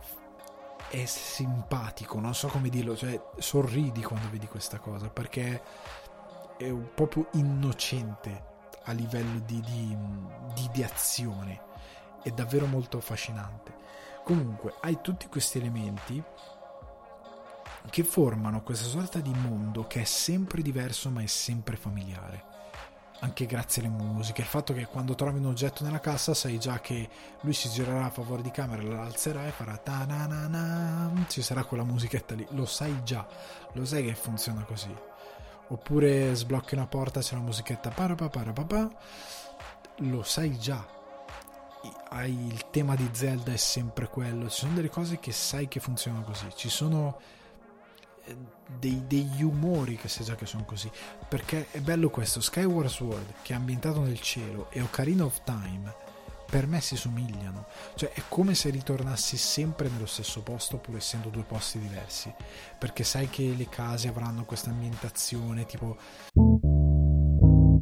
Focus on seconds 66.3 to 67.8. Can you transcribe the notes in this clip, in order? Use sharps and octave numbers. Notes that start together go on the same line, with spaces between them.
E2 B2 A3
D2
C2 G2 D#3 C4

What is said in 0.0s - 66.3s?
È simpatico, non so come dirlo, cioè sorridi quando vedi questa cosa perché è più innocente a livello di, di, di, di azione. È davvero molto affascinante Comunque hai tutti questi elementi che formano questa sorta di mondo che è sempre diverso ma è sempre familiare. Anche grazie alle musiche, il fatto che quando trovi un oggetto nella cassa sai già che lui si girerà a favore di camera, la alzerà e farà ta na na na ci sarà quella musichetta lì, lo sai già, lo sai che funziona così. Oppure sblocchi una porta, c'è la musichetta lo sai già, hai il tema di Zelda è sempre quello, ci sono delle cose che sai che funzionano così, ci sono eh, dei, degli umori che sai già che sono così, perché è bello questo, Skyward Sword che è ambientato nel cielo e Ocarina of Time per me si somigliano, cioè è come se ritornassi sempre nello stesso posto pur essendo due posti diversi, perché sai che le case avranno questa ambientazione tipo